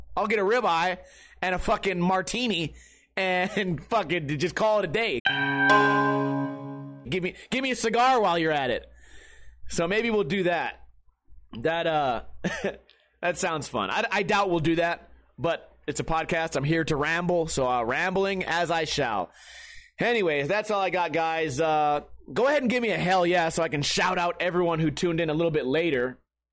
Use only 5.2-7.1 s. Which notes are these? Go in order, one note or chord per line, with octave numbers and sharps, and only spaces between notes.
C#3 G5
G#3